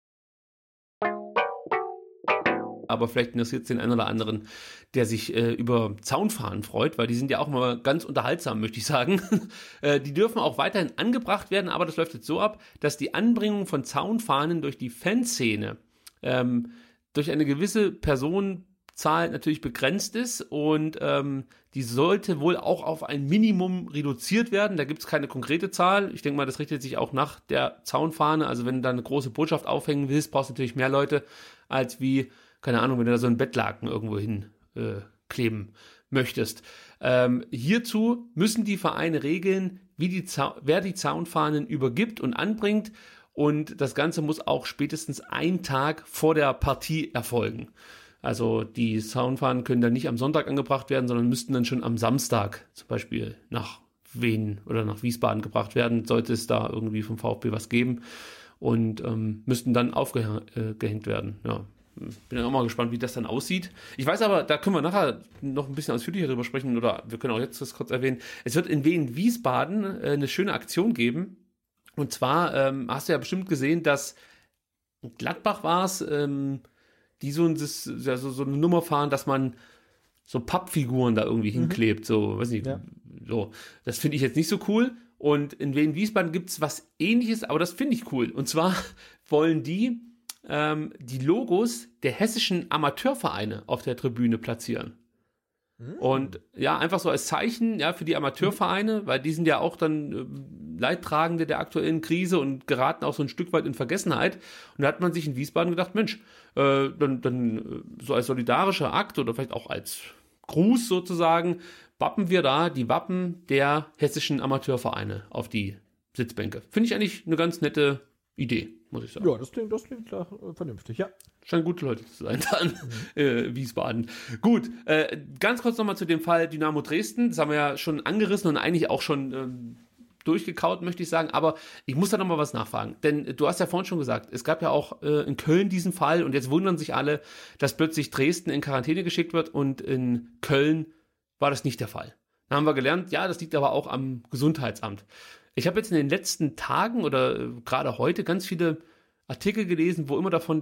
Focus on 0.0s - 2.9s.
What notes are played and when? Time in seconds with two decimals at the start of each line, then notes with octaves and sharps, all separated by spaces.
1.02 G#3 F4
1.36 A#4 B4 C#5 D5 F#5 G5
1.71 F#4 G4 A4
2.28 G4 A4 B4 D5 D#5 A5
2.46 A2 F3 B3 C4 D4 F#4